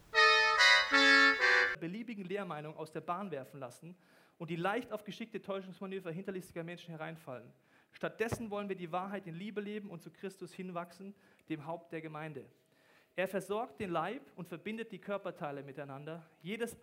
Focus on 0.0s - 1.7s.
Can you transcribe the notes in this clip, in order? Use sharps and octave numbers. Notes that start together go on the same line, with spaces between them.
A4 D#5
C5 C#5 D#5 F#5 B5
C#4 A4
F#4 G4 B4 C5 D5 G#5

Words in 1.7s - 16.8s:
beliebigen Lehrmeinung aus der Bahn werfen lassen und die leicht auf geschickte Täuschungsmanöver hinterlistiger Menschen hereinfallen. Stattdessen wollen wir die Wahrheit in Liebe leben und zu Christus hinwachsen, dem Haupt der Gemeinde. Er versorgt den Leib und verbindet die Körperteile miteinander. Jedes